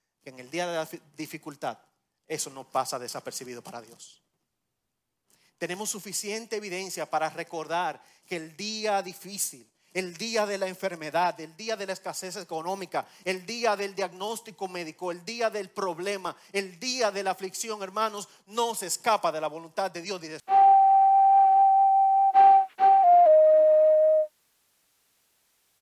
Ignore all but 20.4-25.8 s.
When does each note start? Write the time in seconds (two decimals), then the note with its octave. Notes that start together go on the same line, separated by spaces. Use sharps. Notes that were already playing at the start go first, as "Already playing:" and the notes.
20.49 G5
22.34 G5
22.80 G5
23.04 F5
23.26 D#5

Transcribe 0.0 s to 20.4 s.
que en el día de la dificultad eso no pasa desapercibido para Dios. Tenemos suficiente evidencia para recordar que el día difícil, el día de la enfermedad, el día de la escasez económica, el día del diagnóstico médico, el día del problema, el día de la aflicción, hermanos, no se escapa de la voluntad de Dios y de